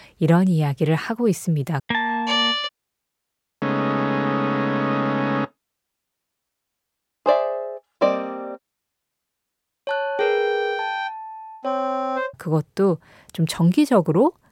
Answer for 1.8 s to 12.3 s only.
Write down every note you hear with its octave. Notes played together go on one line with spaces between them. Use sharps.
A#3 A5
D5
C#3 G#3 A3 B3 C#4 D#4
G#4 C5 D5 E5
G3 A#3 C4 D5 D#5
C#5 A5 F#6
G#4 A#4 B4 G5
A5
C4 C#5
C5